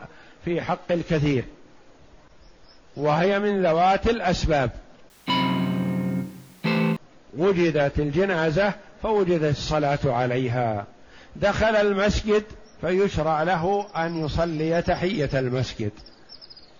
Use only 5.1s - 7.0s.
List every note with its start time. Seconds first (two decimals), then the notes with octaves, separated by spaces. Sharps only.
5.28 F#2 C3 F3 C4 D#4 B5
6.64 E3 A3 G4 B4 C5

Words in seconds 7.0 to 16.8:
وجدت الجنازة فوجدت الصلاة عليها. دخل المسجد فيشرع له أن يصلي تحية المسجد.